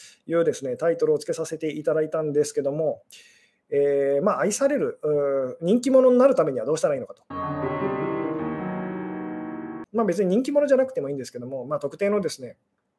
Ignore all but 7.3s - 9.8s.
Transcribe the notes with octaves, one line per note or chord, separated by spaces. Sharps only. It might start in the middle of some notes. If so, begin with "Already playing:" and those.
Already playing: F#1 F2 C#5 D#5
D3
C3
G3
E3
D#3
D#2
F#3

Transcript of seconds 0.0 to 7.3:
いうですね、タイトルをつけさせていただいたんですけども、えー、まあ、愛される、人気者になるためにはどうしたらいいのかと。